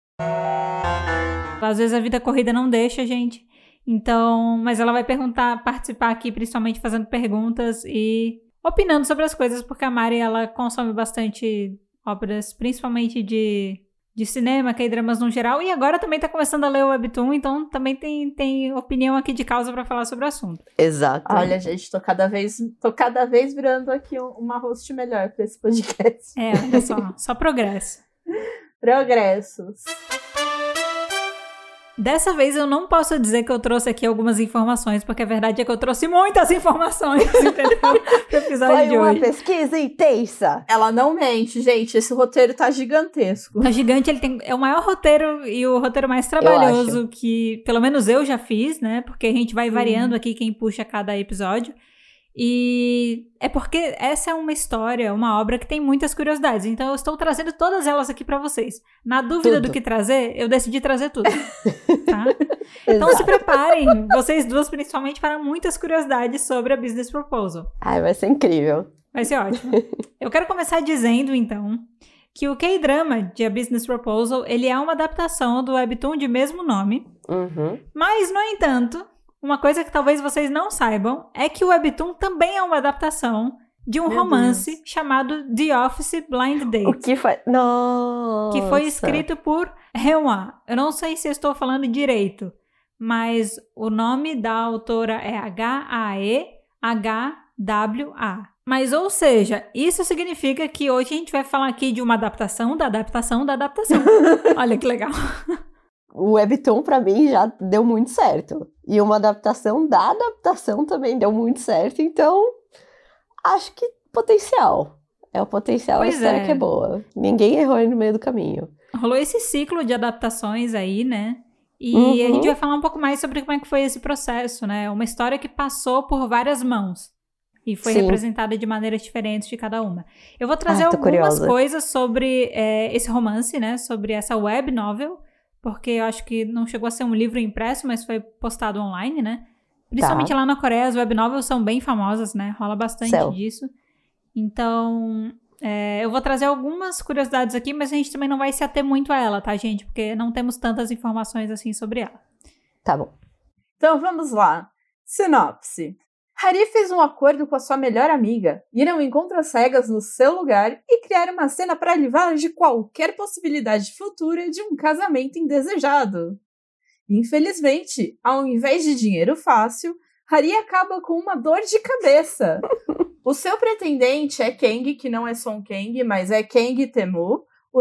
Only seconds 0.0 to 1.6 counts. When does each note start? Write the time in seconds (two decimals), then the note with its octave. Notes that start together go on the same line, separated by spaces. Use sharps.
0.19 E3 F#3 E5
0.41 F5 G5
0.83 E2 F3
1.07 E3 E6 A6
1.44 D#3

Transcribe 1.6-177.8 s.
Às vezes a vida corrida não deixa, gente. Então, mas ela vai perguntar, participar aqui, principalmente fazendo perguntas e opinando sobre as coisas, porque a Mari, ela consome bastante obras, principalmente de, de cinema, K-dramas no geral, e agora também tá começando a ler o Webtoon, então também tem, tem opinião aqui de causa pra falar sobre o assunto. Exato. Olha, gente, tô cada vez, tô cada vez virando aqui um- uma host melhor pra esse podcast. É, olha só, só progresso. Progressos. Dessa vez eu não posso dizer que eu trouxe aqui algumas informações, porque a verdade é que eu trouxe muitas informações, entendeu? Pro episódio Foi de uma hoje. pesquisa intensa. Ela não mente, gente. Esse roteiro tá gigantesco. O Gigante ele tem, é o maior roteiro e o roteiro mais trabalhoso que, pelo menos eu já fiz, né? Porque a gente vai variando aqui quem puxa cada episódio. E é porque essa é uma história, uma obra que tem muitas curiosidades. Então eu estou trazendo todas elas aqui pra vocês. Na dúvida Tudo. do que trazer, eu decidi trazer tudo. tá? Então se preparem, vocês duas principalmente, para muitas curiosidades sobre a Business Proposal. Ai, vai ser incrível. Vai ser ótimo. Eu quero começar dizendo, então, que o K-drama de A Business Proposal, ele é uma adaptação do webtoon de mesmo nome, Uhum. mas, no entanto, uma coisa que talvez vocês não saibam é que o webtoon também é uma adaptação de um Meu romance chamado The Office Blind Date. O que foi? Nossa. que foi escrito por Rewan. Eu não sei se estou falando direito, mas o nome da autora é H-A-E-H-W-A. Mas, ou seja, isso significa que hoje a gente vai falar aqui de uma adaptação da adaptação da adaptação. Olha que legal. O Webtoon, pra mim, já deu muito certo. E uma adaptação da adaptação também deu muito certo. Então, acho que potencial. É o potencial, Pois a história é. que é boa. Ninguém errou aí no meio do caminho. Rolou esse ciclo de adaptações aí, né? E Uhum. a gente vai falar um pouco mais sobre como é que foi esse processo, né? Uma história que passou por várias mãos. E foi Sim. representada de maneiras diferentes de cada uma. Eu vou trazer Ai, tô algumas curiosa. coisas sobre é, esse romance, né? Sobre essa web novel. Porque eu acho que não chegou a ser um livro impresso, mas foi postado online, né? Principalmente Tá. lá na Coreia, as web novels são bem famosas, né? Rola bastante Céu. disso. Então, é, eu vou trazer algumas curiosidades aqui, mas a gente também não vai se ater muito a ela, tá, gente? Porque não temos tantas informações assim sobre ela. Tá bom. Então vamos lá. Sinopse. Hari fez um acordo com a sua melhor amiga, ir ao encontro às cegas no seu lugar e criar uma cena para livrá-la de qualquer possibilidade futura de um casamento indesejado. Infelizmente, ao invés de dinheiro fácil, Hari acaba com uma dor de cabeça. o seu pretendente é Kang, que não é Song Kang, mas é Kang Temu, o